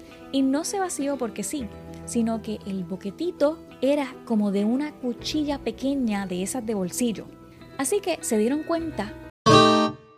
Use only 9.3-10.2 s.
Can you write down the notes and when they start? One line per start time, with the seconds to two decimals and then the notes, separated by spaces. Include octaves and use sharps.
9.46 A3
9.50 D#4
9.53 G4